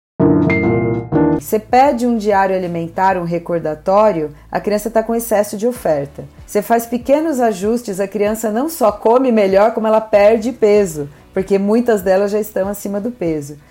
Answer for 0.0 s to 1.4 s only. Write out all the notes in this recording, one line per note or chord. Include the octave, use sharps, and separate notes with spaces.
F#2 A#2 D3 E3
F#2 A2 C7
C2 A#2 E3
D#2 E3 D4